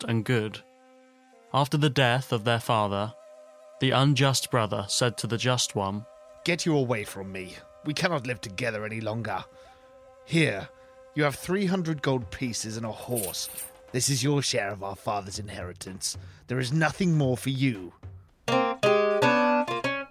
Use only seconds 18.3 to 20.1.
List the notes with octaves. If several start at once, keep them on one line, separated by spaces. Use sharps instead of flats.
A#3 C4
G#3 G4
B3 C#4 D4
A#3 F4
C#4